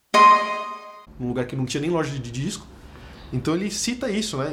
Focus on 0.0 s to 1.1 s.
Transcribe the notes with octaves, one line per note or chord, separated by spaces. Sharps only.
D#5 C6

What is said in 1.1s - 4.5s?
num lugar que não tinha nem loja de disco. Então ele cita isso, né?